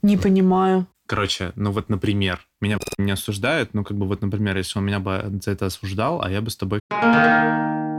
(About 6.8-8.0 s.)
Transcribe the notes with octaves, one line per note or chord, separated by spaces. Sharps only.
G#3
A#3
D#3
D#3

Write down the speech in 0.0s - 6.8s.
не понимаю. Короче, ну вот, например, меня не осуждают, ну, как бы вот, например, если он меня бы за это осуждал, а я бы с тобой